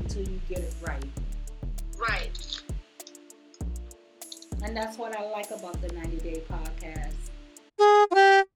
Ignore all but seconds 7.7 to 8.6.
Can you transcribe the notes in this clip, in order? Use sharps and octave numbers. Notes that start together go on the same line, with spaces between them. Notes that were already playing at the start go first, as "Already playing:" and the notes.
G#4
F4
G4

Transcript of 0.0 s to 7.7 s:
until you get it right. Right. And that's what I like about the 90 Day Podcast.